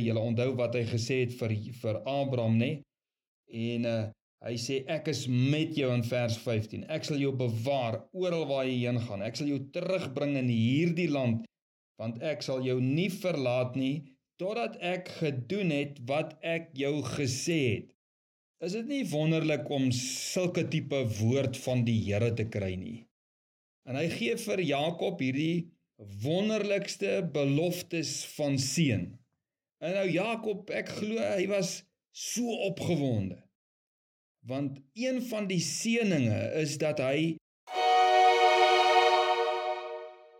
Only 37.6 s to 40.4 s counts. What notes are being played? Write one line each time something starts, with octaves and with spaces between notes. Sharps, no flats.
F#4 A#4 D#5 F#5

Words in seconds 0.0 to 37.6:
Jy onthou wat hy gesê het vir vir Abraham, nê? En uh, hy sê ek is met jou in vers 15. Ek sal jou bewaar oral waar jy heen gaan. Ek sal jou terugbring in hierdie land want ek sal jou nie verlaat nie totdat ek gedoen het wat ek jou gesê het. Is dit nie wonderlik om sulke tipe woord van die Here te kry nie? En hy gee vir Jakob hierdie wonderlikste beloftes van seën. En nou Jakob, ek glo hy was so opgewonde. Want een van die seëninge is dat hy